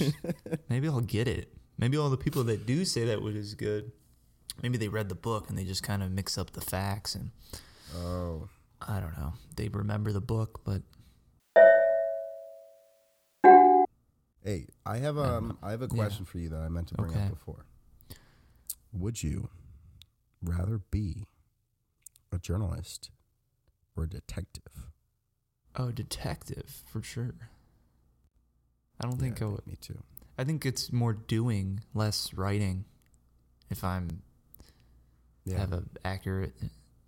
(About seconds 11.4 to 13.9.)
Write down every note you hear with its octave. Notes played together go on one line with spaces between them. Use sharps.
C#5 D5 E5
D4 F#4 G4 F#5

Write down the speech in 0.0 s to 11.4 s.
Maybe I'll get it. Maybe all the people that do say that would is good. Maybe they read the book and they just kind of mix up the facts and Oh, I don't know. They remember the book, but